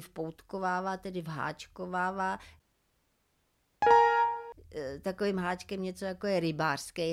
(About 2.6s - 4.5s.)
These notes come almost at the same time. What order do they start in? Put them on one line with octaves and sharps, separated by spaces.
G#5 A#4 A#5